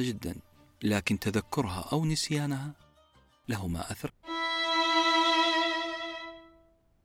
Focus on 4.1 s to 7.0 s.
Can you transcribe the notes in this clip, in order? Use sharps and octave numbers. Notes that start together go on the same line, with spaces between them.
E4 E5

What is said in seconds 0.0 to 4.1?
جدا لكن تذكرها أو نسيانها لهما أثر